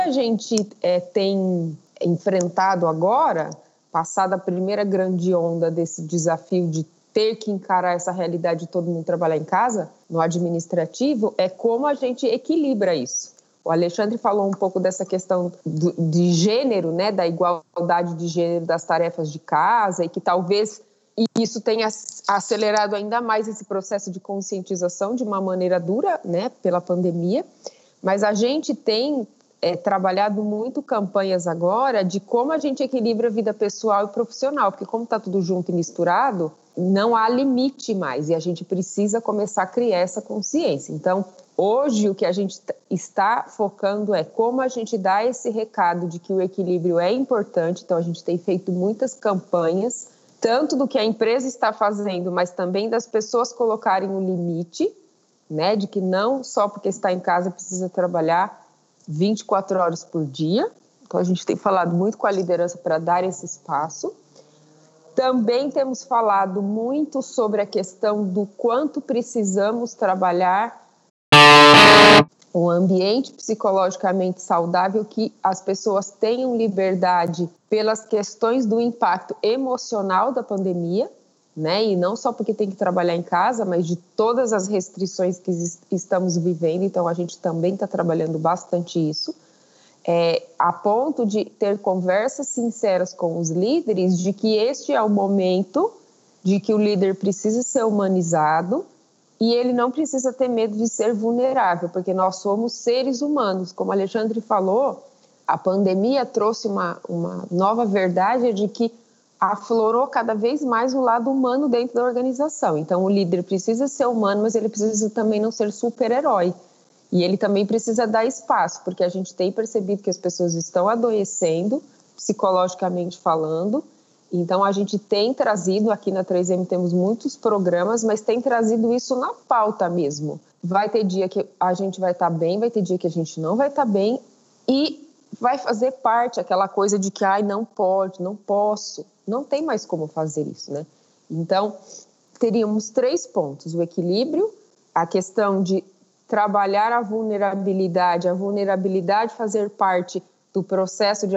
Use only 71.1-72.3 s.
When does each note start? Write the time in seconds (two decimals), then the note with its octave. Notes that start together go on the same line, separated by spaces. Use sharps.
71.33 D3
71.74 D3 G#3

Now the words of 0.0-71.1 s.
a gente é, tem enfrentado agora, passada a primeira grande onda desse desafio de ter que encarar essa realidade de todo mundo trabalhar em casa, no administrativo, é como a gente equilibra isso. O Alexandre falou um pouco dessa questão do, de gênero, né, da igualdade de gênero das tarefas de casa e que talvez isso tenha acelerado ainda mais esse processo de conscientização de uma maneira dura, né, pela pandemia. Mas a gente tem é, trabalhado muito campanhas agora de como a gente equilibra a vida pessoal e profissional, porque como está tudo junto e misturado, não há limite mais e a gente precisa começar a criar essa consciência. Então, Hoje, o que a gente está focando é como a gente dá esse recado de que o equilíbrio é importante. Então, a gente tem feito muitas campanhas, tanto do que a empresa está fazendo, mas também das pessoas colocarem o um limite, né, de que não só porque está em casa precisa trabalhar 24 horas por dia. Então, a gente tem falado muito com a liderança para dar esse espaço. Também temos falado muito sobre a questão do quanto precisamos trabalhar